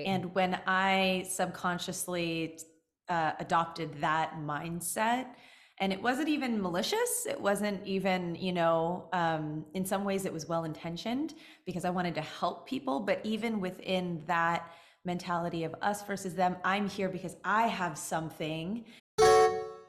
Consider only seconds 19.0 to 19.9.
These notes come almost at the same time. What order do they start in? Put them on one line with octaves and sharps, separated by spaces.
A4 F#4 C#5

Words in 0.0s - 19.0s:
And when I subconsciously uh, adopted that mindset, and it wasn't even malicious. It wasn't even you know um, in some ways it was well intentioned because i wanted to help people. But even within that mentality of us versus them i'm here because i have something